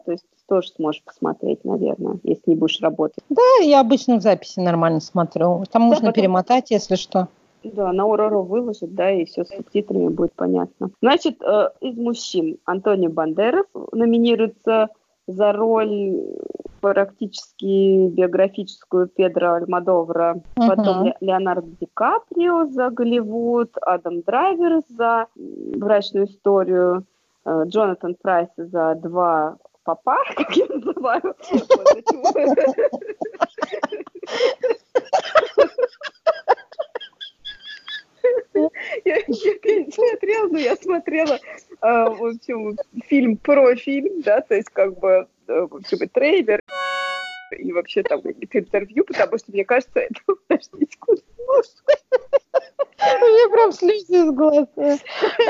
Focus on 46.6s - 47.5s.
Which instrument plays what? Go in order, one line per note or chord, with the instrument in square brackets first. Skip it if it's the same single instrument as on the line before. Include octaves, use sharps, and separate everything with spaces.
[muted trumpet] C#5 [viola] F#5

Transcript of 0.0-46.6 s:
То есть тоже сможешь посмотреть, наверное, если не будешь работать. Да, я обычно в записи нормально смотрю. Там да, можно потом... перемотать, если что. Да, на Урору выложит, да, и все с субтитрами будет понятно. Значит, э, из мужчин Антонио Бандерас номинируется за роль практически биографическую Педро Альмадовра, uh-huh. потом Леонардо Ди Каприо за Голливуд, Адам Драйвер за брачную историю, э, Джонатан Прайс за два папа, как я называю. Я, я не смотрела, но я смотрела, э, в общем, фильм про фильм, да, то есть как бы э, в общем, и трейлер,